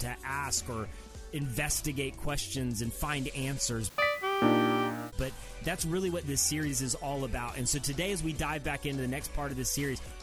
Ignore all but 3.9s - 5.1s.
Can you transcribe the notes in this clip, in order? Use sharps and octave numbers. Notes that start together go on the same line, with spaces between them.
D5 D#6 B6
G4
A#2 D4 D#4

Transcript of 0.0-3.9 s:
to ask or investigate questions and find answers.